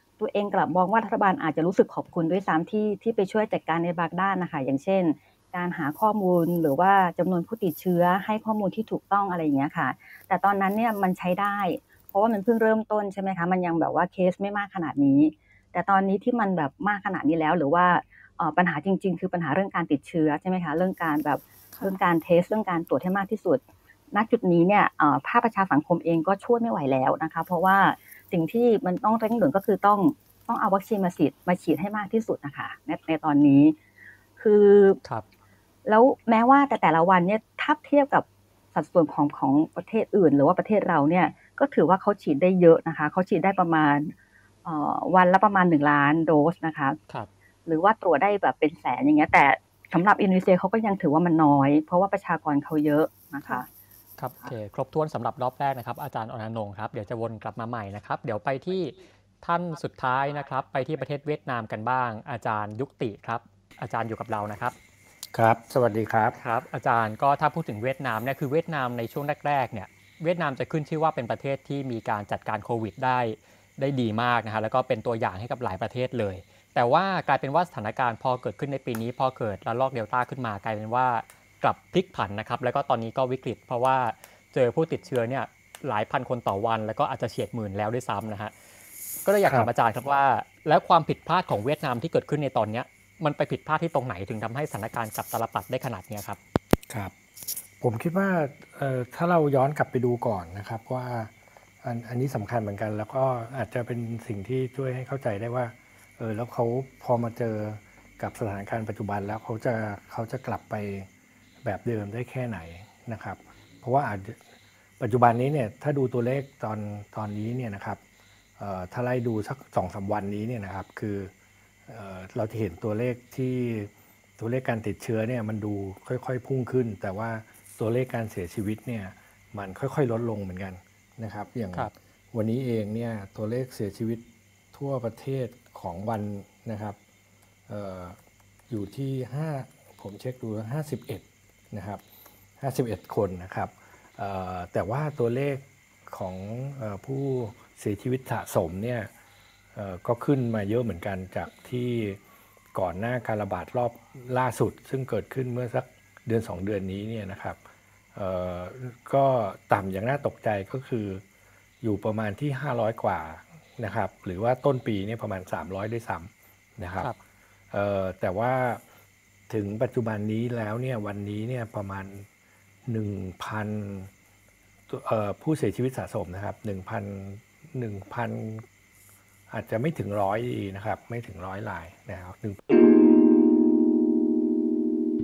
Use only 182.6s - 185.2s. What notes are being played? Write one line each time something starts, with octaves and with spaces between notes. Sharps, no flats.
A#3 B3 D#4 F4 G4 G#4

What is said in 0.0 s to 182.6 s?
ตัวเองกลับมองว่ารัฐบาลอาจจะรู้สึกขอบคุณด้วยซ้ำที่ที่ไปช่วยจัดการในบางด้านนะคะ อย่างเช่นการหาข้อมูลหรือว่าจำนวนผู้ติดเชื้อให้ข้อมูลที่ถูกต้องอะไรอย่างเงี้ยค่ะแต่ตอนนั้นเนี่ยมันใช้ได้เพราะว่ามันเพิ่งเริ่มต้นใช่ไหมคะมันยังแบบว่าเคสไม่มากขนาดนี้แต่ตอนนี้ที่มันแบบมากขนาดนี้แล้วหรือว่าปัญหาจริง ๆ คือปัญหาเรื่องการติดเชื้อใช่ไหมคะเรื่องการแบบเรื่องการเทสเรื่องการตรวจให้มากที่สุดณจุดนี้เนี่ยเอ่อภาคประชาสังคมเองก็ช่วยไม่ไหวแล้วนะคะ เพราะว่าสิ่งที่มันต้องเร่งด่วนก็คือต้องต้องเอาวัคซีนมาฉีดมาฉีดให้มากที่สุดนะคะในในตอนนี้คือครับแล้วแม้ว่าแต่แต่ละวันเนี่ยถ้าเทียบกับสัดส่วนของของประเทศอื่น หรือว่าประเทศเราเนี่ยก็ถือว่าเขาฉีดได้เยอะนะคะเขาฉีดได้ประมาณเอ่อวันละประมาณหนึ่งล้านโดสนะคะครับหรือว่าตรวจได้แบบเป็นแสนอย่างเงี้ย แต่สำหรับอินโดนีเซียเขาก็ยังถือว่ามันน้อย เพราะว่าประชากรเขาเยอะนะคะครับโอเคครบถ้วนสำหรับรอบแรกนะครับ อาจารย์อนันงค์ครับ เดี๋ยวจะวนกลับมาใหม่นะครับ เดี๋ยวไปที่ท่านสุดท้ายนะครับ ไปที่ประเทศเวียดนามกันบ้าง อาจารย์ยุกติครับอาจารย์อยู่กับเรานะครับครับ สวัสดีครับครับ อาจารย์ก็ถ้าพูดถึงเวียดนามเนี่ยคือเวียดนามในช่วงแรกๆเนี่ยเวียดนามจะขึ้นชื่อว่าเป็นประเทศที่มีการจัดการโควิดได้ได้ดีมากนะฮะแล้วก็เป็นตัวอย่างให้กับหลายประเทศเลยแต่ว่ากลายเป็นว่าสถานการณ์พอเกิดขึ้นในปีนี้ พอเกิดระลอกเดลต้าขึ้นมากลายเป็นว่ากลับพลิกผันนะครับ แล้วก็ตอนนี้ก็วิกฤต เพราะว่าเจอผู้ติดเชื้อเนี่ยหลายพันคนต่อวัน แล้วก็อาจจะเฉียดหมื่นแล้วด้วยซ้ำนะฮะก็เลยอยากถามอาจารย์ครับว่าแล้วความผิดพลาดของเวียดนามที่เกิดขึ้นในตอนนี้มันไปผิดพลาดที่ตรงไหนถึงทำให้สถานการณ์กับตาลปัดได้ขนาดนี้ครับครับผมคิดว่าถ้าเราย้อนกลับไปดูก่อนนะครับว่าอันอันนี้สำคัญเหมือนกัน แล้วก็อาจจะเป็นสิ่งที่ช่วยให้เข้าใจได้ว่าเออแล้วเขาพอมาเจอกับสถานการณ์ปัจจุบันแล้วเขาจะเขาจะกลับไปแบบเดิมได้แค่ไหนนะครับเพราะว่าอาจจะปัจจุบันนี้เนี่ยถ้าดูตัวเลขตอนตอนนี้เนี่ยนะครับเอ่อถ้าไล่ดูสักสองสาวันนี้เนี่ยนะครับคือเอ่อเราจะเห็นตัวเลขที่ตัวเลขการติดเชื้อเนี่ยมันดูค่อยๆพุ่งขึ้น แต่ว่าตัวเลขการเสียชีวิตเนี่ยมันค่อยๆลดลงเหมือนกันนะครับอย่างครับวันนี้เองเนี่ยตัวเลขเสียชีวิตทั่วประเทศของวันนะครับเอออยู่ที่ 5 ผมเช็คดู 51นะครับ 51 คนนะครับ เอ่อแต่ว่าตัวเลขของเออผู้เสียชีวิตสะสมเนี่ยก็ขึ้นมาเยอะเหมือนกันจากที่ก่อนหน้าการระบาดรอบล่าสุด ซึ่งเกิดขึ้นเมื่อสัก เดือน 2 เดือนนี้เนี่ยนะครับ ก็ต่ำอย่างน่าตกใจก็คือ อยู่ประมาณที่ 500 กว่า นะครับ หรือว่าต้นปีนี่ประมาณ 300 ด้วยซ้ำนะครับ แต่ว่าถึงปัจจุบันนี้แล้วเนี่ยวันนี้เนี่ยประมาณ 1,000ผู้เสียชีวิตสะสมนะครับ 1,000 1,000 อาจจะไม่ถึงร้อยดีนะครับ ไม่ถึงร้อยลายนะครับ